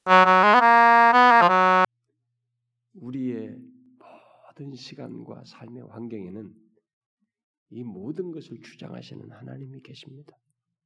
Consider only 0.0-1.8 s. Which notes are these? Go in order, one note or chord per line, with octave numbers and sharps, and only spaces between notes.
F#3
F#3
G#3
B3
A#3
B3
A#3
F3
F#3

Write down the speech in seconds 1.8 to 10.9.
우리의 모든 시간과 삶의 환경에는 이 모든 것을 주장하시는 하나님이 계십니다.